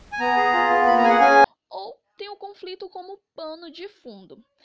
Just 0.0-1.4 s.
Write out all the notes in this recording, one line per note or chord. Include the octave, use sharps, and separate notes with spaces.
G#5
B3 A#5
G#4
F4
B3
A#3 B5
A#5
G#4 G#5
F#5
C#4 G#5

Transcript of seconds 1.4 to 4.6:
ou têm o conflito como pano de fundo.